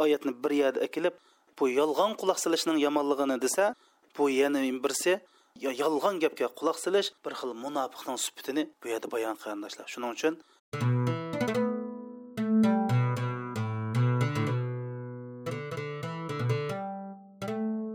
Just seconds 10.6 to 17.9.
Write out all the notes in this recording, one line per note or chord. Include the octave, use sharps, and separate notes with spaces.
D3
B2
E3
D4
B3
A3
B3
A3
G3
B2
B2
A2
B2
D3
A2
B2
E3
D3
E3
D3
E3
D3
B2
D3
G3
G3
A3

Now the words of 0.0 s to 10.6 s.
oyatni bir yerda akilib bu yolg'on quloq solishning yomonligini desa bu yana birsi yolg'on gapga quloq solish bir xil munofiqning sifatini bu yerda bayon qarindoshlar. Shuning uchun